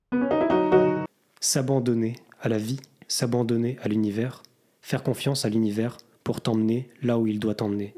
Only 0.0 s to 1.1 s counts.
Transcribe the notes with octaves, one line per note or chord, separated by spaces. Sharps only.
B3
C#4
D#4
E4
F#3 D#4 F#4
F#3 D#4 F#4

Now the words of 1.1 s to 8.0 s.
s'abandonner à la vie, s'abandonner à l'univers, faire confiance à l'univers pour t'emmener là où il doit t'emmener.